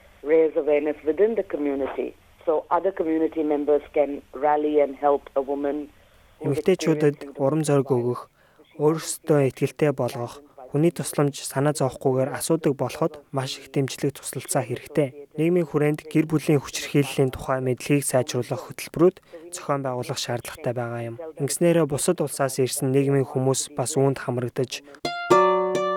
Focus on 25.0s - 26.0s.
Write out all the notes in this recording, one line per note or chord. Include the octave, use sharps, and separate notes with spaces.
F5
F#3 D5
D5